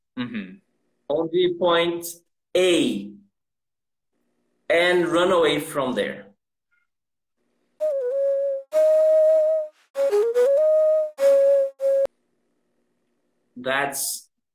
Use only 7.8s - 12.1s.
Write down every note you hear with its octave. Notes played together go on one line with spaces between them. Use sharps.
D#5
C#5
B4
C#5
D#5
C#5
G#4
A#4
B4
C#5
D#5
C#5
C#5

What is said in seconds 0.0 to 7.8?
mm-hmm. on the point A and run away from there.